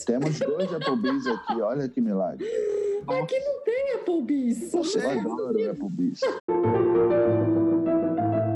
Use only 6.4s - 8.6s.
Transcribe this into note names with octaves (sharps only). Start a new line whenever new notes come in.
F3 A4
A#2 A4
G4
F3
A4
F3 A#4
F3 D5
A2
E3
E3
E3
E3 E5
E3 E5
A2 F5
A2 E5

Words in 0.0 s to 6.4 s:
Temos dois Applebee's aqui, olha que milagre. Aqui não tem Applebee's. Você eu adoro Applebee's.